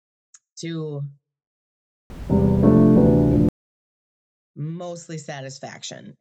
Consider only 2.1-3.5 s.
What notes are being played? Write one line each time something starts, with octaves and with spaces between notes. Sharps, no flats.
E2 C3 G3
C3 F3 A3 D4
D2 C3 E3 B3 D4
A2 F3 B3 D4